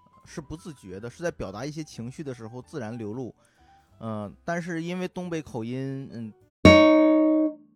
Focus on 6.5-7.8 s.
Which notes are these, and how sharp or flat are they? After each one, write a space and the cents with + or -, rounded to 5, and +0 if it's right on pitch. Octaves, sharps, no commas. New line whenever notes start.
D#4 +0 C#5 +10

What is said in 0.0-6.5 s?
是不自觉的，是在表达一些情绪的时候自然流露。嗯、但是因为东北口音，嗯，